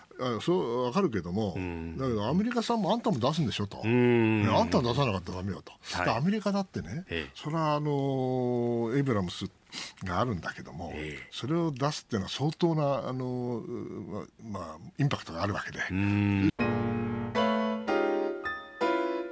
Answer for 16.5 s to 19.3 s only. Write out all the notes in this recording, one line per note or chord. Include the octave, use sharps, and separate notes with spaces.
G1 A#2 G#3 A#6 D#7
A3 B4 C#5 F5 F#7
G#3 C#4 D#4 F4 G4
D#6 A6
C#4 E4 F4 B4